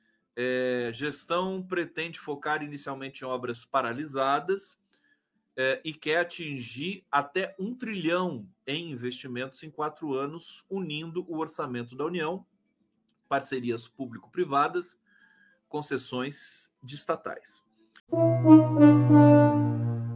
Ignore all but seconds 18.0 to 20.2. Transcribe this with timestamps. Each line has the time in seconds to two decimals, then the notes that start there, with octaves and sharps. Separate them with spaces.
18.12 B2 E4
18.45 D#4
18.77 B2 D4
19.10 D4
19.42 A#2